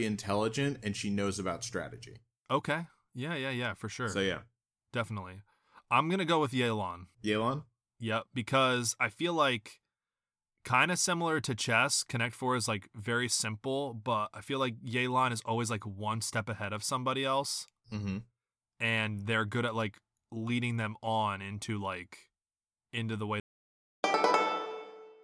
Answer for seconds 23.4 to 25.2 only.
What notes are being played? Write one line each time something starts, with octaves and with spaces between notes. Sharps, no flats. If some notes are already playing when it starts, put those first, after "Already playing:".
G4
A4
B4
A4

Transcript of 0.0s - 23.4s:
intelligent and she knows about strategy. Okay. Yeah, yeah, yeah, for sure. So yeah, Definitely. I'm going to go with Yelan. Yelan. Yep, because I feel like kind of similar to chess, Connect 4 is like very simple, but I feel like Yelan is always like one step ahead of somebody else Mm-hmm. and they're good at like leading them on into like into the way